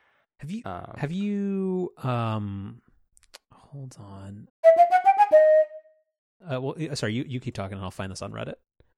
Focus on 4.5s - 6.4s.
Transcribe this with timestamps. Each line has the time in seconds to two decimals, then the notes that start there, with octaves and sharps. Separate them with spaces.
4.64 E5
4.77 F5
4.91 F#5
5.05 G5
5.18 G#5
5.32 D#5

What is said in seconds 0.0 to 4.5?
Have you Um, have you um hold on.